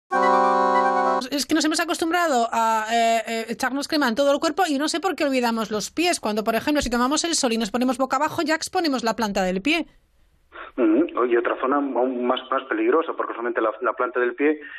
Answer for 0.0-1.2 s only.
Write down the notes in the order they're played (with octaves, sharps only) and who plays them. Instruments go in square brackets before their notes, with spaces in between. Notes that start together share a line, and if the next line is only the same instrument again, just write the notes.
[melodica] G3 C4 F#4 G5
B5
D6
D6
B5
G5
F#5
E5